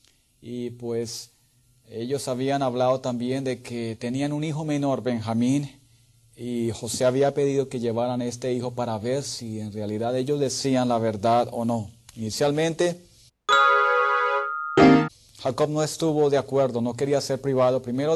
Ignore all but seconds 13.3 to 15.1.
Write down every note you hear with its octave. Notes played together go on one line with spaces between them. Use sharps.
G#4 B4 C#5 D#6 F6
D#3 A#3 C4 D4 G4 A5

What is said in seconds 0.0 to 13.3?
y pues ellos habían hablado también de que tenían un hijo menor, Benjamín, y José había pedido que llevaran este hijo para ver si en realidad ellos decían la verdad o no. Inicialmente